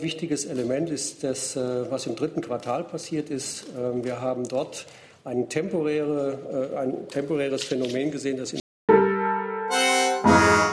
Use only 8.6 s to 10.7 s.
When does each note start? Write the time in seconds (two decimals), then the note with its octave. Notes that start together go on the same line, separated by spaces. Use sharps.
8.89 G3 A4 A#4
9.71 C4 C5 F#5
10.24 F2 G#2 E3 F#3 G#4 F5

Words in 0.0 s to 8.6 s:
wichtiges Element ist das, äh, was im dritten Quartal passiert ist. Ähm, wir haben dort ein, temporäre, äh, ein temporäres Phänomen gesehen, dass in